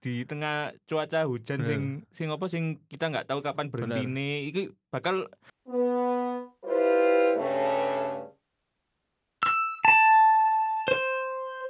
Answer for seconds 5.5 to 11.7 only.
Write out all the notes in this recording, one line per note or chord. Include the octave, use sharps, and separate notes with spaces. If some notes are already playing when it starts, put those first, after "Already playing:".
B3
G3 E4 F4 G4 B4 C5
G2 C#3 A3
E6
A5
C5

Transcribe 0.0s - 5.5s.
di tengah cuaca hujan Bener. sing sing apa sing kita nggak tahu kapan berhenti Iki bakal